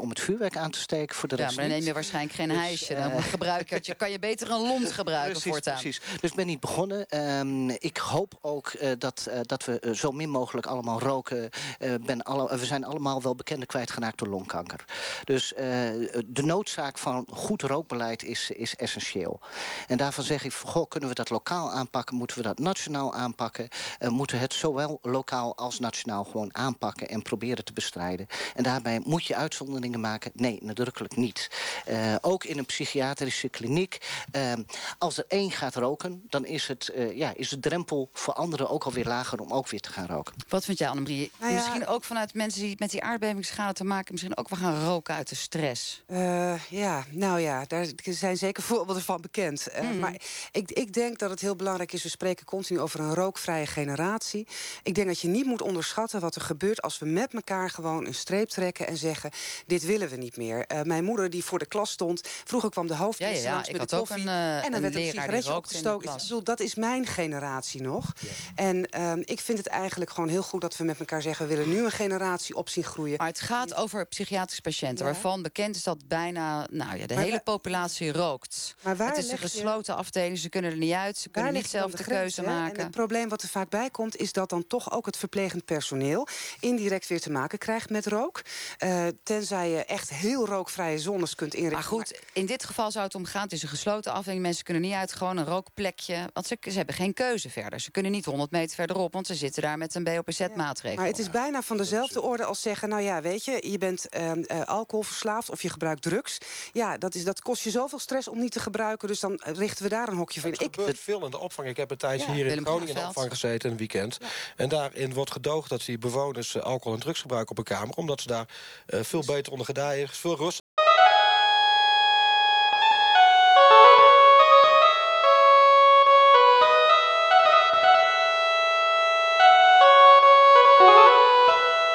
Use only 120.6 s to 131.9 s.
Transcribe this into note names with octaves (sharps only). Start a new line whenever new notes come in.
D#5
E5
F#5
G#5
G#5
A5
G#5
F#5
C#5
A4
B4
C#5
D#5
C#5
D#5
E5
C#5
C#5
B4
D#5
E5
F#5
E5
D#5
E5
E5
F#5
E5
F#5
C#5
C#5
B4
C#5
F#4
G#4
A4
B4
E5